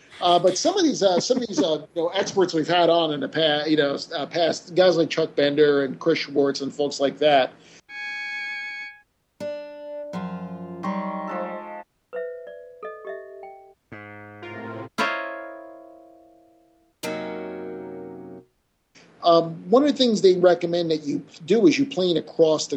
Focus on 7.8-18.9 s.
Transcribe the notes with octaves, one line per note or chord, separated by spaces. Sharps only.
G#5 C#7
D4
F#2 F3 F4
D#3 F#3 G3 C6 C#6
F3 G#3 A4
B4 C5 E5
D5
A4 D#5
G4 D#5 E5
G5
G#2
A2 C3 F4 A#4
E4 F4 A#4 C5 C#5 D#5
F#2 C3 F#3 A#3 C#4 D#4